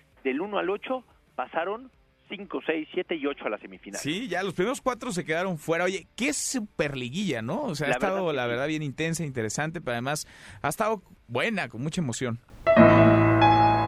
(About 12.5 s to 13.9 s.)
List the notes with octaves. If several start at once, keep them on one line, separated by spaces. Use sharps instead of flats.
E5
A1 A2 E3 D#5
E5
G#5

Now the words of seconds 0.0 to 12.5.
del 1 al 8 pasaron 5, 6, 7 y 8 a la semifinal. Sí, ya los primeros cuatro se quedaron fuera. Oye, qué superliguilla, ¿no? O sea, ha estado, la verdad, bien intensa, interesante, pero además ha estado buena, con mucha emoción.